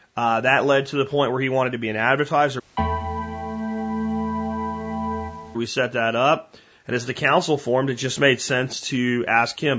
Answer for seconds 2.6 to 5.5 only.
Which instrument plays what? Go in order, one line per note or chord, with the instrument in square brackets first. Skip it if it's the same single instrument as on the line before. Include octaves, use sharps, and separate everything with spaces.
[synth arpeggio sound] E2 A3 G5 B5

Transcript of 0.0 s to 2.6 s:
Uh, that led to the point where he wanted to be an advertiser.